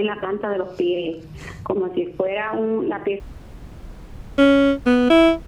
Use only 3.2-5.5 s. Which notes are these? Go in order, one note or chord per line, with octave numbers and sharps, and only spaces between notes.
C#4
B3
E4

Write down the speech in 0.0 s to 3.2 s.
en la planta de los pies, como si fuera un, la piel